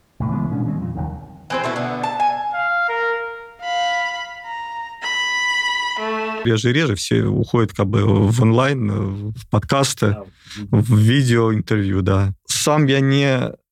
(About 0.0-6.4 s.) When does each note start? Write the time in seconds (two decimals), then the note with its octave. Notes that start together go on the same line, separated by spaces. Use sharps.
0.20 C2 A2
0.32 C#3 E3 G#3 B3
0.51 A#2 G#3 C#4 D4
0.66 D#3 G3 G#3 C4
0.77 F2 A#2
0.95 F#1 D#2 D#3
1.50 E3 C4 C5
1.64 B2 A3 E4
1.76 D3 B3
2.03 A5
2.20 G#5
2.54 F5
2.89 A#4
3.61 F5 B5
4.46 A#5
5.03 B5
5.99 A3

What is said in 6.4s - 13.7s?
реже и реже, все уходят как бы в онлайн, в подкасты, в видео интервью, да. Сам я не